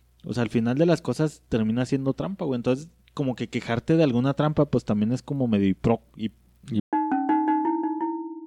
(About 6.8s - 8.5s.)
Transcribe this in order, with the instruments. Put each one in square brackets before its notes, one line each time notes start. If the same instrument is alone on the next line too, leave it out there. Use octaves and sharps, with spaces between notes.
[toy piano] D#4
C#4
D#4
D#4
E4
D#4
E4